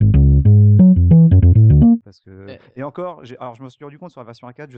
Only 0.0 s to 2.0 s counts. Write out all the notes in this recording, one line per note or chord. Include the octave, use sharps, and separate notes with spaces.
G#1
C#2
G#2
F#3
F2
E3
F#2
F2
A2
D2
A#3